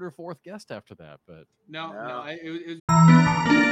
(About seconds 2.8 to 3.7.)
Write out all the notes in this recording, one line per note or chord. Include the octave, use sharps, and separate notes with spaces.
E3 A#5
B3 D4
D3
A#3 D4